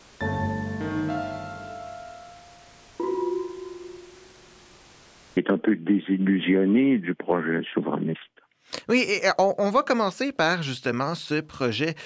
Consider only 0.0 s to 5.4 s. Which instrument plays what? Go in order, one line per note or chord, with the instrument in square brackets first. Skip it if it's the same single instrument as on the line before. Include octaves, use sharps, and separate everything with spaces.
[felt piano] G1 A3 A5 [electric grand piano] A6
[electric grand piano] D#3
E5 F5
[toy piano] F4 F#4